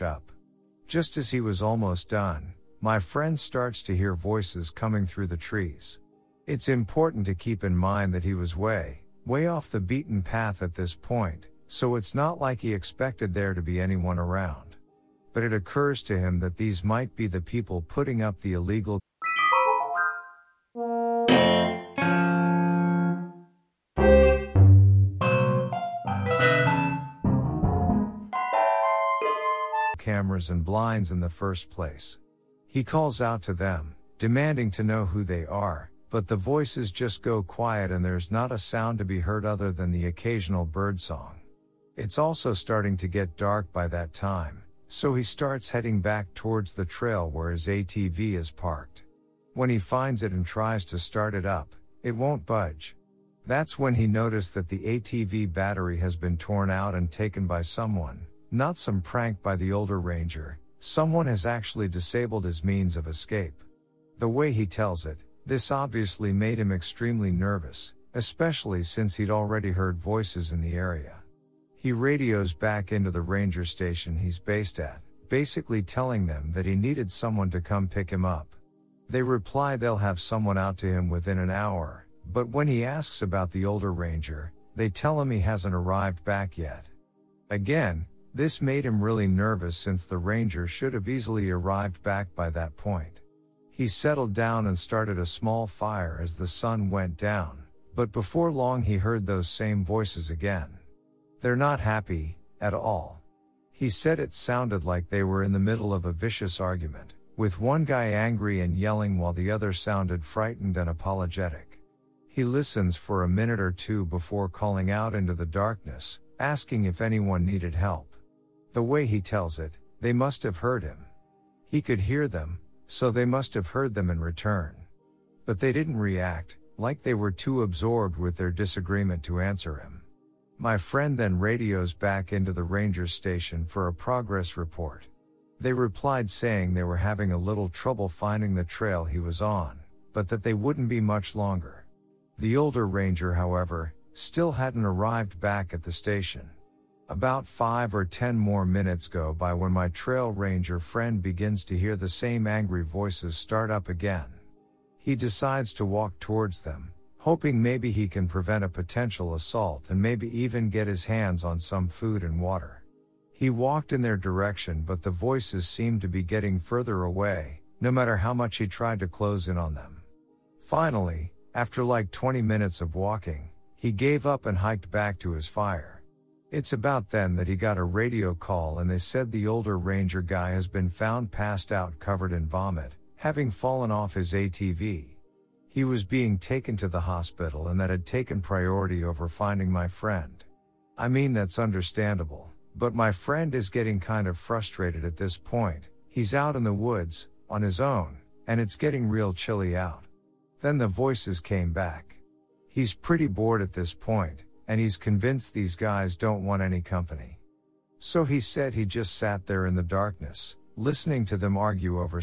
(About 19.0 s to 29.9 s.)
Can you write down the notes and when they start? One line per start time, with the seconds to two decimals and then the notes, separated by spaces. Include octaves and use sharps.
19.22 E6 B6 D#7
19.36 D6 D#6 B6 D7 G7
19.52 C5 A#5 B5 C#6 E6 D#7
19.66 A4 G#5
19.80 F5
19.94 C6 D#6 F6 G6
20.77 A#3
21.28 F2 A3 C4
21.98 F3 C#4
23.98 C#2 G4 C5
24.55 G2
25.21 C2 A#2 F#3 C5
25.72 F5
26.05 B1 G2 G5
26.26 B4 E5
26.39 B2 D3 B4 D#5 E5
26.64 E2 C#3 A5
27.24 C3 G3 A#3
27.43 D2 D#3
27.63 A#1 F2 C#3 F#3
27.77 F2 F3 G#3
27.89 G#3 A#3 B3
28.33 F#5 B5 C6
28.53 C#5 E5 G5 A5
28.81 C6
29.22 A4 D#5
29.71 A5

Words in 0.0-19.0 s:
up. Just as he was almost done, my friend starts to hear voices coming through the trees. It's important to keep in mind that he was way, way off the beaten path at this point, so it's not like he expected there to be anyone around. But it occurs to him that these might be the people putting up the illegal